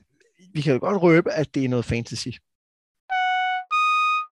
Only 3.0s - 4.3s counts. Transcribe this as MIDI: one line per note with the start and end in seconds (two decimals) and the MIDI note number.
3.11 3.59 78
3.72 4.22 87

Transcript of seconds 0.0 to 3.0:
vi kan jo godt røbe, at det er noget fantasy.